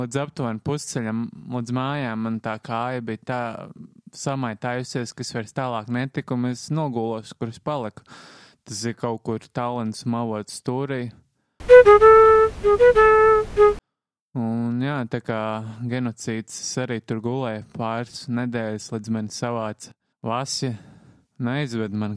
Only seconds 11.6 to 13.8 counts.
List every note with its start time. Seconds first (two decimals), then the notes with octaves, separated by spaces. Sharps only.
11.69 B4
11.85 G#4
12.00 A4
12.64 G#4
12.79 B4
12.95 A4
13.57 G#4